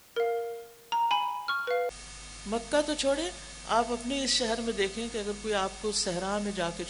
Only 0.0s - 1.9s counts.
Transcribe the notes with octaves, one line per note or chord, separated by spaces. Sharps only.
A#4 F5
A#5
G#5 B5
C#6 F6
B4 F5